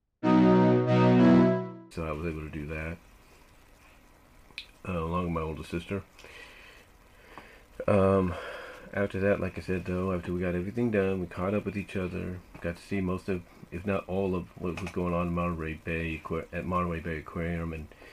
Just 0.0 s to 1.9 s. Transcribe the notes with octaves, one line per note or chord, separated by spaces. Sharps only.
B2 F#3 D#4
B2 F#3 D#4
E4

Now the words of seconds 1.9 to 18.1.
So I was able to do that, uh, along with my older sister. Um, after that, like I said, though, after we got everything done, we caught up with each other, got to see most of, if not all of, what was going on in Monterey Bay at Monterey Bay Aquarium, and